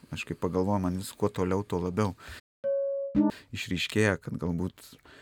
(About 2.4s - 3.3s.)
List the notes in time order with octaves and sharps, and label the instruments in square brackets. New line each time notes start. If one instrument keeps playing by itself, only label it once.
[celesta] C#5
[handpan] G#3 D4 D#4